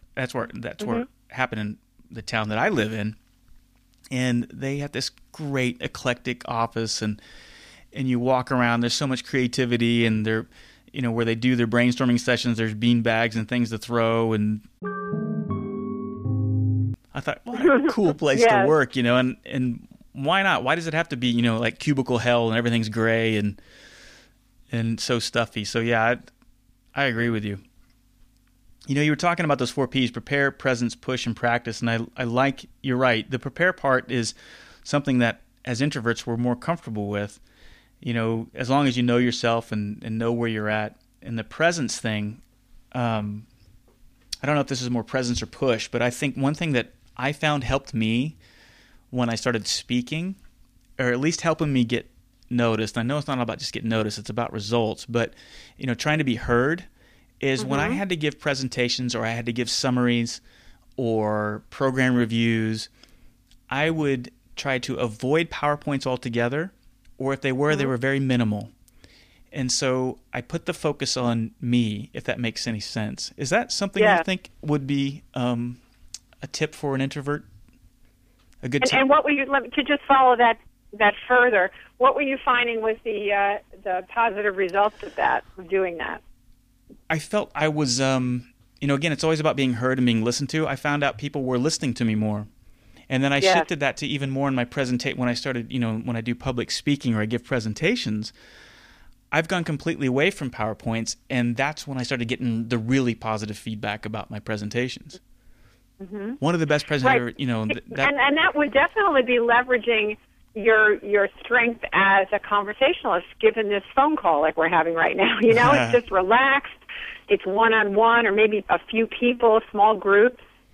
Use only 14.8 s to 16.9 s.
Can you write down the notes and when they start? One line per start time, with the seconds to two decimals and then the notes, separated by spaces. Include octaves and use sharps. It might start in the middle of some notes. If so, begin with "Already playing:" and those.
14.82 F#3 G#4 D6 G6
15.12 D#3 F#3 G#3 A3
15.48 G2 G#3 B3 G4 C#6
16.24 G#2 C3 C4